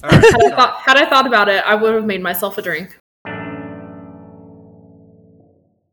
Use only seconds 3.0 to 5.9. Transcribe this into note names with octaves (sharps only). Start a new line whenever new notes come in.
A1 F#2 A3 D4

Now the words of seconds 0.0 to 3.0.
All right. Had I, thought, had I thought about it, I would have made myself a drink,